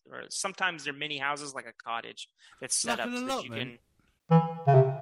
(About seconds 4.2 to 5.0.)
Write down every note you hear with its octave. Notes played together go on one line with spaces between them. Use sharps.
E3
C#3
C3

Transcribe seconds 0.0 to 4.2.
or sometimes they're mini houses like a cottage that's set Like up an so that you can.